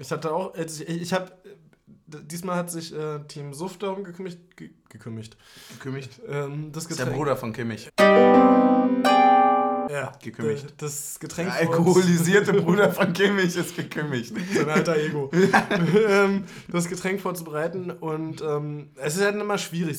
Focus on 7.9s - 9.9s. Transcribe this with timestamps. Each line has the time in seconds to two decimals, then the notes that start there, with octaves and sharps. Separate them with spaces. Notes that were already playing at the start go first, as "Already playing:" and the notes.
7.98 G3 D#4 G4 D5
8.16 B3
8.34 C4
9.05 G#4 D5 G5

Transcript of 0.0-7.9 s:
Ich hatte auch, ich, ich habe, diesmal hat sich äh, Team Suff darum gekümmert, ge, gekümmert. Gekümmigt. Ähm, das Das ist der Getränk. Bruder von Kimmich.